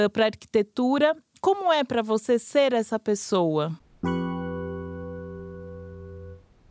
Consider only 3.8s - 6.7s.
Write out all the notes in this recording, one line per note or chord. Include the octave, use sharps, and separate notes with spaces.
F2 G4 B4 C#6 F#6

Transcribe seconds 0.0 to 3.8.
para arquitetura. Como é para você ser essa pessoa?